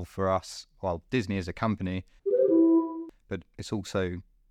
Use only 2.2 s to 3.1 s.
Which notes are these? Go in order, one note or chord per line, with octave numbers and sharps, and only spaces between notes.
G4
B4
C5
G4
E4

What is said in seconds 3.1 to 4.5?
but it's also,